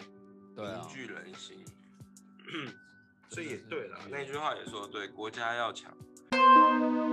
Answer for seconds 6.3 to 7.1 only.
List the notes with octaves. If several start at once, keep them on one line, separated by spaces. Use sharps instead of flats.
B3 C5
D#4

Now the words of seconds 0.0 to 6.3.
凝，聚人心。所以也对了，那句话也说对，国家要强，